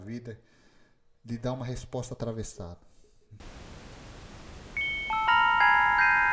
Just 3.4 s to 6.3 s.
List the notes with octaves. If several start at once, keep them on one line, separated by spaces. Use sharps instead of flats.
C#7 G7
A5 E6
A#5 B5 F6 A#6 F7
G#5 A#5 B5 G#6 C7
G6 A#6 C7 D#7